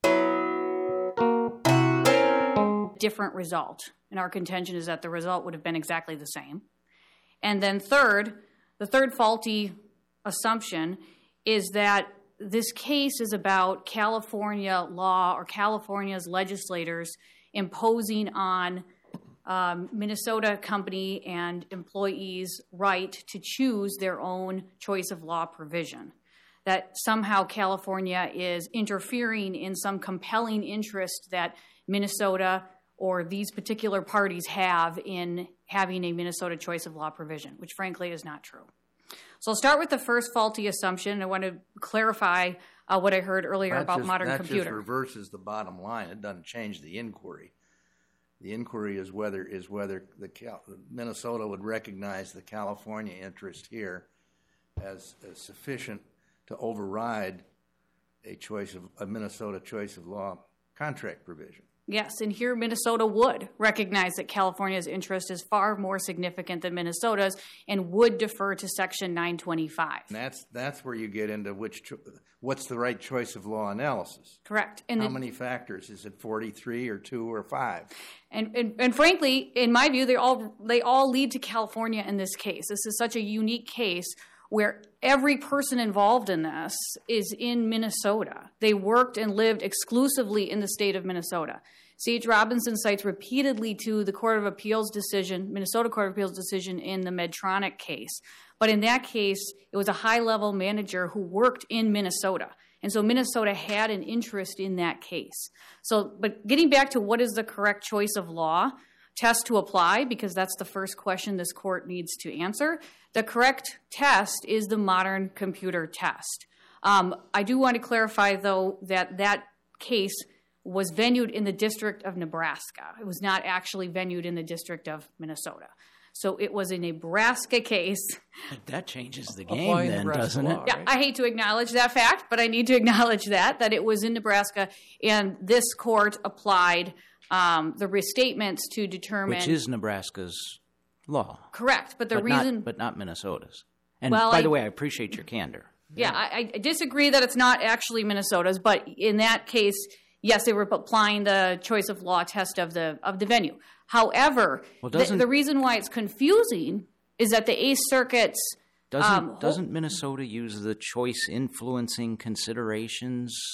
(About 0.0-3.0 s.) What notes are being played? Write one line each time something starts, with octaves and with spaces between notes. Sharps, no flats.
F#3 B3 E4
A#3 F#4 A#4
C3 E4 F#4
C4 C#4 A#4
G#3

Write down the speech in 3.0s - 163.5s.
different result. And our contention is that the result would have been exactly the same. And then, third, the third faulty assumption is that this case is about California law or California's legislators imposing on um, Minnesota company and employees' right to choose their own choice of law provision. That somehow California is interfering in some compelling interest that Minnesota or these particular parties have in having a Minnesota choice of law provision, which frankly is not true. So I'll start with the first faulty assumption. I want to clarify uh, what I heard earlier That about just- modern That computer. just reverses the bottom line. It doesn't change the inquiry. The inquiry is whether, is whether the Cal- Minnesota would recognize the California interest here as, as sufficient to override a choice of, a Minnesota choice of law contract provision. Yes, and here Minnesota would recognize that California's interest is far more significant than Minnesota's and would defer to Section 925. And that's, that's where you get into which, cho- what's the right choice of law analysis? Correct. And, How the- many factors? Is it 43 or 2 or 5? and, and, and frankly, in my view, they all, they all lead to California in this case. This is such a unique case where every person involved in this is in Minnesota. They worked and lived exclusively in the state of Minnesota. C.H. Robinson cites repeatedly to the Court of Appeals decision, Minnesota Court of Appeals decision in the Medtronic case. But in that case, it was a high level manager who worked in Minnesota. And so Minnesota had an interest in that case. So, but getting back to what is the correct choice of law, test to apply because that's the first question this court needs to answer. The correct test is the modern computer test. Um, I do want to clarify, though, that that case was venued in the District of Nebraska. It was not actually venued in the District of Minnesota. So it was a Nebraska case. That changes the game, Applying then, Nebraska doesn't law, it? Yeah, I hate to acknowledge that fact, but I need to acknowledge that that it was in Nebraska, and this court applied um, the restatements to determine Which is Nebraska's law, correct. But the but reason, not, but not Minnesota's. And Well, by I- the way, I appreciate your candor. yeah, I, I disagree that it's not actually Minnesota's, but in that case, yes, they were applying the choice of law test of the of the venue. However, Well, the, the reason why it's confusing is that the Eighth Circuit's Doesn't um, doesn't Minnesota use the choice influencing considerations